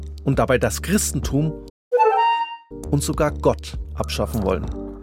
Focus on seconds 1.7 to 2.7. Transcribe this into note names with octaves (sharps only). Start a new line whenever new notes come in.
B4
A5
A4
G5
A#5